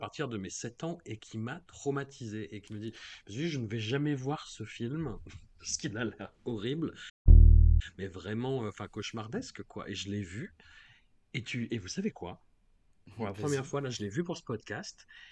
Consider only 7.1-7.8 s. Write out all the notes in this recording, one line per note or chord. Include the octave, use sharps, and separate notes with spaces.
D#1